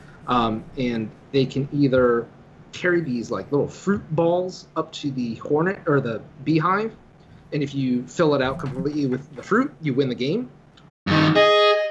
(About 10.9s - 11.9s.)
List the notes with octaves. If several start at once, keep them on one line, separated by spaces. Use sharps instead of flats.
G2 D#3
G#4 D#5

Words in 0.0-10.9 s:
Um, and they can either carry these like little fruit balls up to the hornet or the beehive, and if you fill it out completely with the fruit, you win the game.